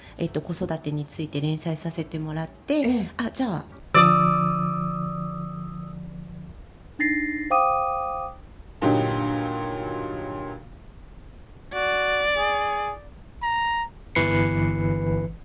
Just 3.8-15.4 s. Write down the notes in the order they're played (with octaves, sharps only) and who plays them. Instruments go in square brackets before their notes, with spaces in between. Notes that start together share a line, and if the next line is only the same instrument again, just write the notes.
[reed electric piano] D3 F3 [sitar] D5 [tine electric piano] D#6 E6
[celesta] D4 D#4 A6 A#6 C7
C5 F5 G5 D6 D#6 D#7
[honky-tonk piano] G2 A#2 D3 F#3 D#4 G4
[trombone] F#4 [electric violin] D5
[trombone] G#4
[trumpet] A#5
[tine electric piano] G1 E3 B4 C7 C#7